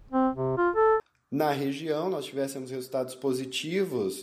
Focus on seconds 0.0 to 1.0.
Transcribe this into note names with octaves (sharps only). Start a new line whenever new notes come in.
C4
C3
F4
A4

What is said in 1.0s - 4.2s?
na região nós tivéssemos resultados positivos.